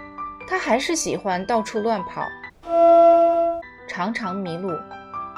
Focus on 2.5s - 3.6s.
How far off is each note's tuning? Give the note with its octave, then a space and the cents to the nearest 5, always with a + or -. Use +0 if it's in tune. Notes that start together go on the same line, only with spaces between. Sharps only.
E4 +10 E5 +45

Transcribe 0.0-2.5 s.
他还是喜欢到处乱跑，